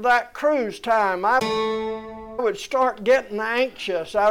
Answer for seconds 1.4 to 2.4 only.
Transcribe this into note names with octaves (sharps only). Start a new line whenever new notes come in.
A3